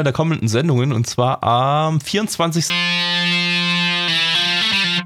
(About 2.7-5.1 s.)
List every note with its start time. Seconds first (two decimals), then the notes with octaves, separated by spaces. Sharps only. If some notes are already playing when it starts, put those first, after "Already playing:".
Already playing: F3
4.08 E3
4.35 F3
4.61 A3
4.72 G3
4.84 F3